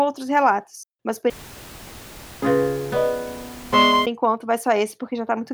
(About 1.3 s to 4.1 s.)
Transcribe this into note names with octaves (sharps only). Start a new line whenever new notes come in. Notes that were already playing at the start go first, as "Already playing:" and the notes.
C#3 C#4 F4 G#4 B4
B3 B4 D5 D#5
G#3 B3 C#5 D5 E5 C6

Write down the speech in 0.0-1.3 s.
outros relatos, mas por